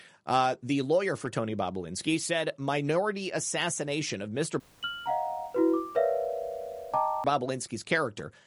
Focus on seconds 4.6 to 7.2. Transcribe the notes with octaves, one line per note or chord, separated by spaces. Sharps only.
F6 F#7
D#5 F5 F#5 A#5
E4 F#4 B4
D6
A#4 B4 C#5 D5 E5 F5
D#5 G5 A5 A#5 D6